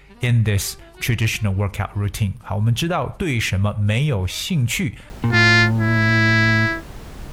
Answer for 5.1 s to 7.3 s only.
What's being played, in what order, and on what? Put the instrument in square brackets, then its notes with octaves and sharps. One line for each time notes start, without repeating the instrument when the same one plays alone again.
[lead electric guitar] A#2
[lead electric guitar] A2 [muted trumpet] F4
[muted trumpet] E4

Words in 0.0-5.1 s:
in this traditional workout routine。好，我们知道对什么没有兴趣，